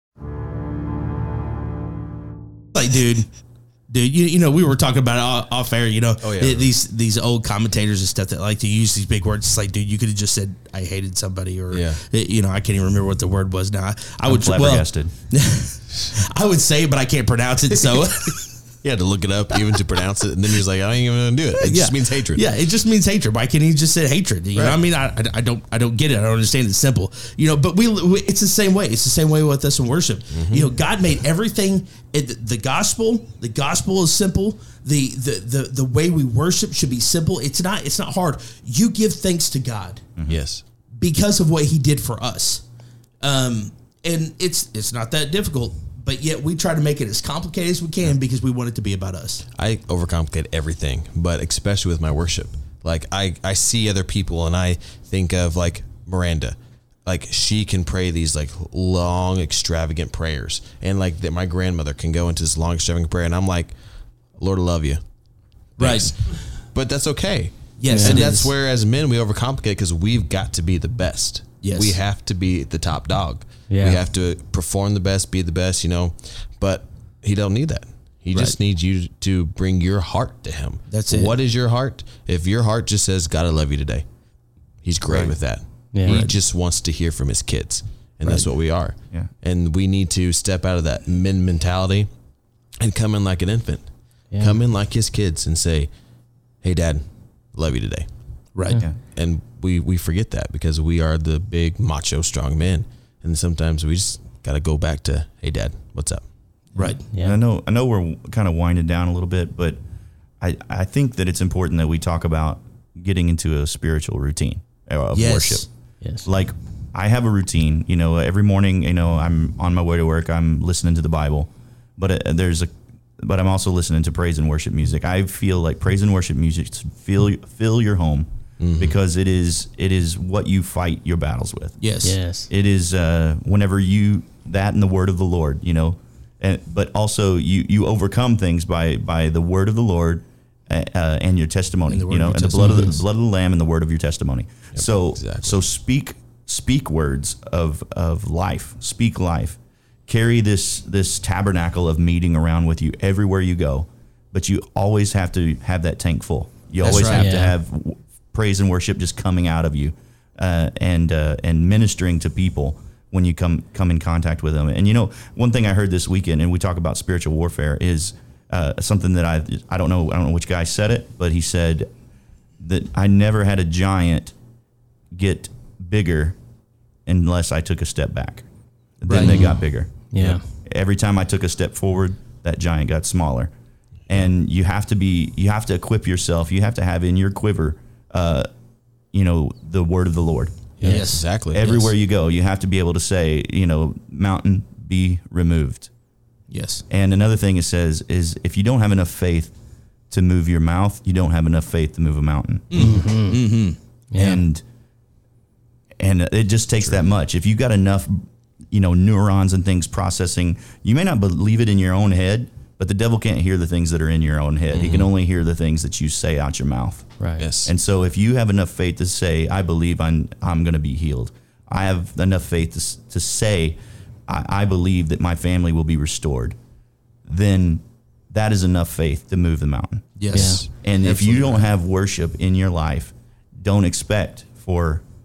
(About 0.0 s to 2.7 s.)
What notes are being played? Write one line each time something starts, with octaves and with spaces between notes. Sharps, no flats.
A1 D2 A#2 D3 E3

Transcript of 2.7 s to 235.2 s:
like, dude, dude, you, you know, we were talking about it off, off air. You know, Oh, yeah. th- these these old commentators and stuff that like to use these big words. It's like, dude, you could have just said I hated somebody, or Yeah. you know, I can't even remember what the word was now. I, I would well, Flabbergasted. I would say, it, but I can't pronounce it. So You had to look it up even to pronounce it, and then you're like, I ain't even gonna do it. It just means hatred. Yeah, it just means hatred. Why can't he just say hatred? You know, Right. what I mean, I, I, don't, I don't get it. I don't understand. It's simple, you know. But we, we it's the same way. It's the same way with us in worship. Mm-hmm. You know, God made everything. The gospel, the gospel is simple. The, the the the way we worship should be simple. It's not. It's not hard. You give thanks to God Yes. because of what He did for us, um, and it's it's not that difficult. But yet we try to make it as complicated as we can because we want it to be about us. I overcomplicate everything, but especially with my worship. Like I, I see other people and I think of like Miranda. Like she can pray these like long, extravagant prayers. And like that my grandmother can go into this long, extravagant prayer and I'm like, Lord I love you. Thanks. But that's okay. Yes, And that's is. where as men we overcomplicate because we've got to be the best. Yes. We have to be the top dog. Yeah. We have to perform the best, be the best, you know. But he don't need that. He just needs you to bring your heart to him. That's it. What is your heart? If your heart just says, God, I love you today, he's great with that. Yeah. He Right. just wants to hear from his kids. And that's what we are. Yeah. And we need to step out of that men mentality and come in like an infant. Yeah. Come in like his kids and say, Hey, dad, love you today. Right. Yeah. And we, we forget that because we are the big macho strong men. And sometimes we just got to go back to, Hey, dad, what's up? Right. And Yeah. I know I know we're kind of winding down a little bit, but I I think that it's important that we talk about getting into a spiritual routine of Yes. worship. Yes. Like I have a routine, you know, every morning, you know, I'm on my way to work, I'm listening to the Bible, but uh, there's a but I'm also listening to praise and worship music. I feel like praise and worship music fill fill your home because it is it is what you fight your battles with. Yes. Yes. It is uh, whenever you that and the word of the Lord, you know, and, but also you you overcome things by by the word of the Lord uh, uh, and your testimony, And the you know, and the blood of the testimony. blood of the lamb and the word of your testimony. so exactly. so speak speak words of of life, speak life. Carry this this tabernacle of meeting around with you everywhere you go, but you always have to have that tank full. You That's always right. have to have w- praise and worship just coming out of you, uh, and uh, and ministering to people when you come come in contact with them. And you know, one thing I heard this weekend, and we talk about spiritual warfare, is uh, something that I I don't know I don't know which guy said it, but he said that I never had a giant get bigger unless I took a step back. Then Right. they got bigger. Yeah. Every time I took a step forward, that giant got smaller. And you have to be, you have to equip yourself. You have to have in your quiver, uh, you know, the word of the Lord. Yes, Yes. exactly. Everywhere you go, you have to be able to say, you know, mountain be removed. Yes. And another thing it says is if you don't have enough faith to move your mouth, you don't have enough faith to move a mountain. Yeah. And and it just takes that much. If you've got enough, you know, neurons and things processing, you may not believe it in your own head, but the devil can't hear the things that are in your own head. He can only hear the things that you say out your mouth. Right. Yes. And so if you have enough faith to say, I believe I'm, I'm going to be healed, I have enough faith to, to say, I, I believe that my family will be restored, then that is enough faith to move the mountain. Yes. And if you don't have worship in your life, don't expect for